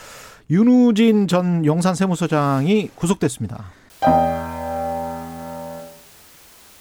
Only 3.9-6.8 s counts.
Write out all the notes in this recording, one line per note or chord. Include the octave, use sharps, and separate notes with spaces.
E2 D#5 G5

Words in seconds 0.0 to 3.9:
윤우진 전 용산 세무서장이 구속됐습니다.